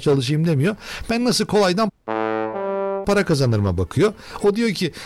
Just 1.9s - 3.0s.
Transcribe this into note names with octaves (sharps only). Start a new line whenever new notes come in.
A2
G3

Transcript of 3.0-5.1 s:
para kazanırıma bakıyor. O diyor ki